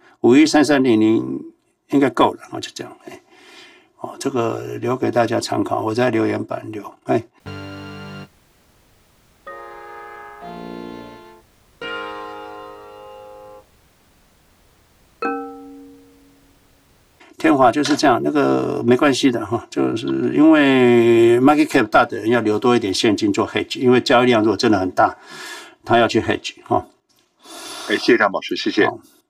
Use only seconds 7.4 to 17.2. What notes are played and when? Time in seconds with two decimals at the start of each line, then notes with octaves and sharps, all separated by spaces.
7.46 G2 D3 F6
9.47 A#2 F4 G#4 A#4 C#5 D#6 A#6
10.42 A#1 A3 F4 F5
11.81 G#2 A#4
15.22 C#4 A#4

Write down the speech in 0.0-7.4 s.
五一三三零零，应该够了。我就这样，哎，哦，这个留给大家参考，我在留言板留，哎。